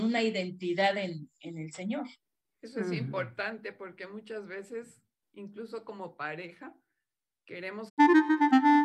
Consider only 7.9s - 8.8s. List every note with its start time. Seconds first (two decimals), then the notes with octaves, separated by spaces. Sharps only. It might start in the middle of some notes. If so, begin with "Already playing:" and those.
7.99 D4
8.08 F4
8.14 D#4
8.29 D#4
8.41 D4
8.52 C4
8.63 D4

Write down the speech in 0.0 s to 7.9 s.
una identidad en, en el Señor. Eso es importante porque muchas veces, incluso como pareja, queremos